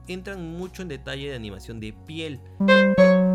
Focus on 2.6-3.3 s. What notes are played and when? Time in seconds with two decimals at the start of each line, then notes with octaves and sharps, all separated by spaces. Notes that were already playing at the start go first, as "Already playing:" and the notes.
Already playing: G3
2.69 C5
2.98 F#3 C#5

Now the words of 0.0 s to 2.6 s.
entran mucho en detalle de animación de piel